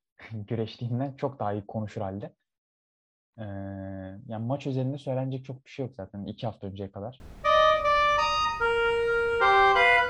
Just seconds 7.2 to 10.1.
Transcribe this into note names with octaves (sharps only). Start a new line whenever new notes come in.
D5 D#5
D5
A#5 D#6
A#4
G4 C5
B4 F5 F#6